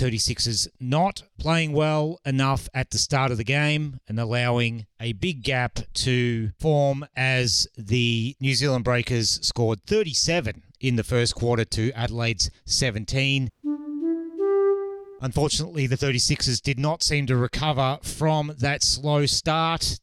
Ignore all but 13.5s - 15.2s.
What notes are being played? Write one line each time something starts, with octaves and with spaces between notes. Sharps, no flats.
D4
E4
G4